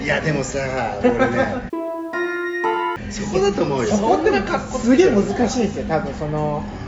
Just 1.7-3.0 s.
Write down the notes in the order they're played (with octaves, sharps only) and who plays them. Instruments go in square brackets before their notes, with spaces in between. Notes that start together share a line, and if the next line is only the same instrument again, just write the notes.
[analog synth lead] E4
[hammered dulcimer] F4 [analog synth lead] A#6
[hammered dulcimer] A4 F5 [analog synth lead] B5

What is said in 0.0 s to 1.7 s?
いやでもさ俺ね